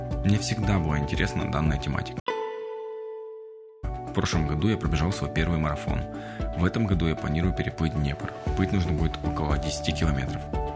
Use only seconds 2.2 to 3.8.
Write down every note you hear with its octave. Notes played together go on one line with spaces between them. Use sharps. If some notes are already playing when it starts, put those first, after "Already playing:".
A4 B4